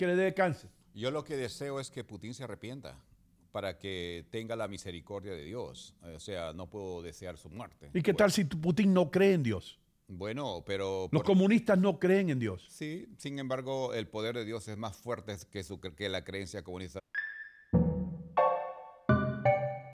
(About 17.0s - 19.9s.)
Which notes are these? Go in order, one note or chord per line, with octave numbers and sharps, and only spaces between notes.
G#6 A6
G1 D#2 D3 E3 F#3
C5 D5 F5 F#5 A5 C#6
F2 C3 G#3 D6 F#6
C3 D5 G5 C#7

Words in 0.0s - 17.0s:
que le dé cáncer. Yo lo que deseo es que Putin se arrepienta para que tenga la misericordia de Dios. O sea, no puedo desear su muerte. ¿Y qué tal si Putin no cree en Dios? Bueno, pero... Los por- comunistas no creen en Dios. Sí, sin embargo, el poder de Dios es más fuerte que, su- que la creencia comunista